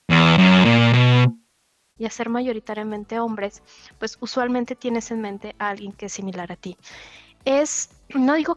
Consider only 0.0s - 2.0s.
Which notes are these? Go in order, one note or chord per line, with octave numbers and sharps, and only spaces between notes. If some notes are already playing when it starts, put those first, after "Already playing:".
E2
F#2
A#2
B2